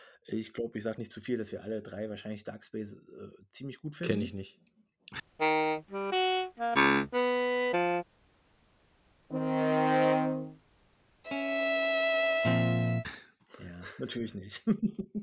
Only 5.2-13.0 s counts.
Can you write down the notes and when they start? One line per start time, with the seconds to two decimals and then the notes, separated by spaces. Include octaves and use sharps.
5.41 D#3
5.91 G3
6.12 F#4
6.59 A#3
6.75 C#2
7.13 B3
7.73 F3
9.32 D#3 C4
11.31 C#4 E5
12.45 A#2 F3 C4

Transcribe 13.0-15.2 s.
Ja, natürlich nicht.